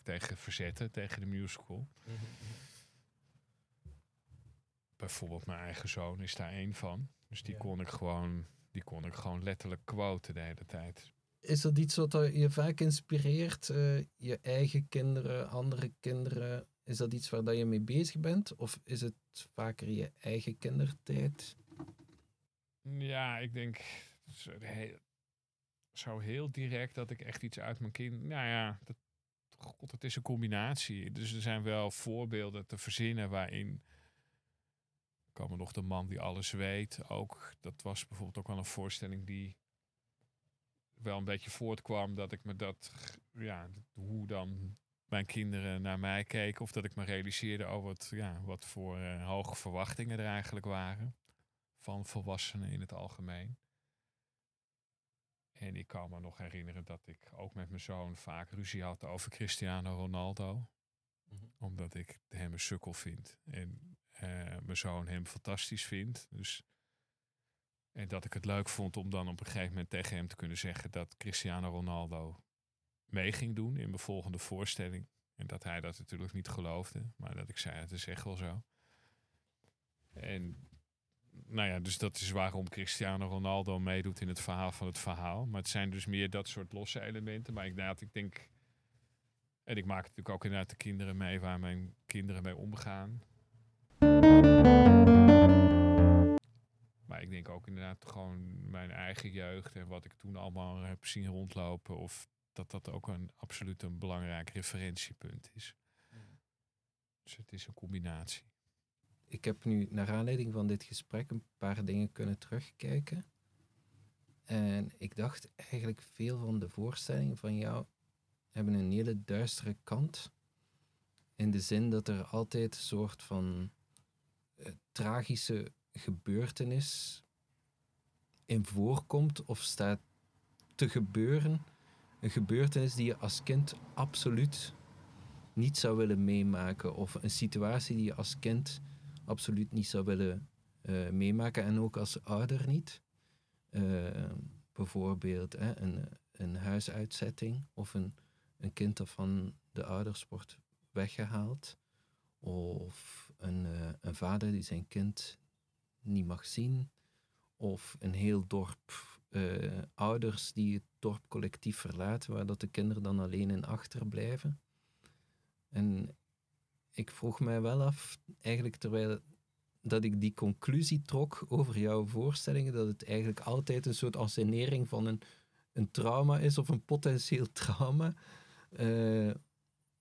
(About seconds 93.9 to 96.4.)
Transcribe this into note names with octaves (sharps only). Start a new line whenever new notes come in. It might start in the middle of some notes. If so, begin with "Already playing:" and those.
D2 D4
D#4
D2
D4
D2
B3
F#2 A#3
A#3
F#2
D4
F#2
D4
F2
F2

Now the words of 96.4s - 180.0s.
Maar ik denk ook inderdaad gewoon mijn eigen jeugd en wat ik toen allemaal heb zien rondlopen. Of dat dat ook een absoluut een belangrijk referentiepunt is. Dus het is een combinatie. Ik heb nu naar aanleiding van dit gesprek een paar dingen kunnen terugkijken. En ik dacht eigenlijk veel van de voorstellingen van jou hebben een hele duistere kant. In de zin dat er altijd een soort van eh, tragische gebeurtenis in voorkomt of staat te gebeuren. Een gebeurtenis die je als kind absoluut niet zou willen meemaken. Of een situatie die je als kind absoluut niet zou willen eh, meemaken. En ook als ouder niet. Uh, bijvoorbeeld hè, een, een huisuitzetting of een, een kind dat van de ouders wordt weggehaald. Of een, uh, een vader die zijn kind niet mag zien. Of een heel dorp uh, ouders die het dorp collectief verlaten, waar dat de kinderen dan alleen in achterblijven. En ik vroeg mij wel af, eigenlijk terwijl dat ik die conclusie trok over jouw voorstellingen, dat het eigenlijk altijd een soort ansenering van een, een trauma is of een potentieel trauma. Uh,